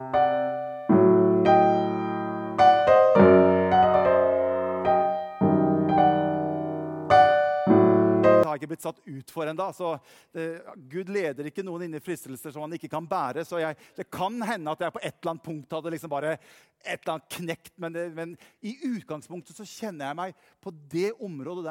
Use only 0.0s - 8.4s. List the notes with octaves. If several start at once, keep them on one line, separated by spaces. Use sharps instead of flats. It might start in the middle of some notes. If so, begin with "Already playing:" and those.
Already playing: C3
D5 F#5
A2 F#3
D#5 G5
D5 F#5
C5 D#5
F#2 F#3 A#4 D5
F#5
D#5
D5
C5 D#5
D#5 G5
F#2 D#3 G3
G5
D5 F#5
D5 F#5
A2 F#3
C5 D#5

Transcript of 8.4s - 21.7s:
har jeg ikke blitt satt ut for ennå. Eh, Gud leder ikke noen inn i fristelser som han ikke kan bære. Så jeg, det kan hende at jeg på et eller annet punkt hadde liksom bare et eller annet knekt. Men, det, men i utgangspunktet så kjenner jeg meg på det området